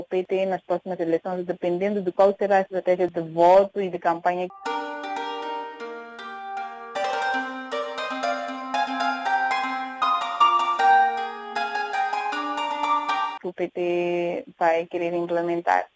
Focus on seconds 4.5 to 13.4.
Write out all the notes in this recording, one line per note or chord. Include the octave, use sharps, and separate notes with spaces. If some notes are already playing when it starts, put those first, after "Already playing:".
Already playing: G4
D4 A#4
G4
A#4
D#4
A#3
G4
A#3
G4 D5
C5
A#4
C5
C4
C4 A#4 D5
C5 D#5
C4
D5 F5
C4
F5 G#5
C4
F5 G#5
G4 G5 A#5
G#5 C6
C4
F4 C6 D#6
A#5 D6
F4 A#5 D6
A#5 D6
A#3 G5 A#5
G#4
G#4 F5 G#5
F5 G#5
G#4 G5 A#5
G#5 C6
D4 A#5 D6
A#5 D6
D4
A#5 D6
G4 A#5 D6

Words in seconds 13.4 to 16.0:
que o PT vai querer implementar.